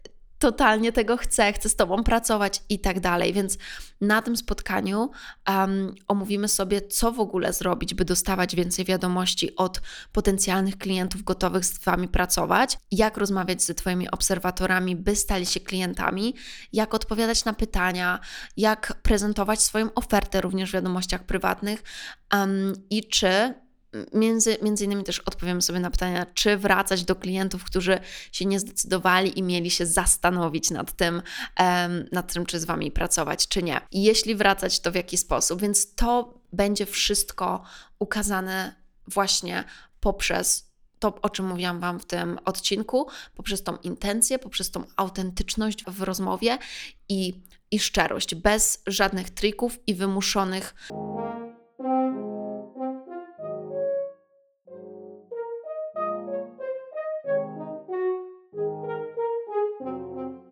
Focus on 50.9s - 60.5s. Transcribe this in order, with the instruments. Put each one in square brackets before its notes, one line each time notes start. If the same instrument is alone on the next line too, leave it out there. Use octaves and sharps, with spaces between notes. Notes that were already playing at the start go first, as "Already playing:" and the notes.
Already playing: [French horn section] F2 D#3 G#3
A#3
C4
C3 F3 G#3
C4
F4
G#2 D#3 F#3 D#5
C#5
G#2 F#3 C5
A#4
D#5
A#2 F3 G#3 D#5
C#5
C5
D#5
C3 D#3 G#3 C#5
D#4
F#4
G#2 D#3 G#3 G#4
A#4
A#4
G#4
F2 C3 F#3 C4
C4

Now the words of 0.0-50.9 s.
totalnie tego chcę, chcę z Tobą pracować i tak dalej. Więc na tym spotkaniu um, omówimy sobie, co w ogóle zrobić, by dostawać więcej wiadomości od potencjalnych klientów gotowych z Wami pracować, jak rozmawiać z Twoimi obserwatorami, by stali się klientami, jak odpowiadać na pytania, jak prezentować swoją ofertę również w wiadomościach prywatnych um, i czy Między, między innymi też odpowiem sobie na pytania, czy wracać do klientów, którzy się nie zdecydowali i mieli się zastanowić nad tym, um, nad tym, czy z Wami pracować, czy nie. I jeśli wracać, to w jaki sposób. Więc to będzie wszystko ukazane właśnie poprzez to, o czym mówiłam Wam w tym odcinku, poprzez tą intencję, poprzez tą autentyczność w rozmowie i, i szczerość, bez żadnych trików i wymuszonych